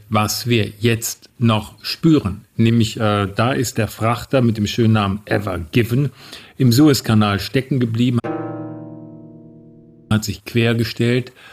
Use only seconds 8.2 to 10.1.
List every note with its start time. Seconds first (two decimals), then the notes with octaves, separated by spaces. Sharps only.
8.24 A#2 D#3 E3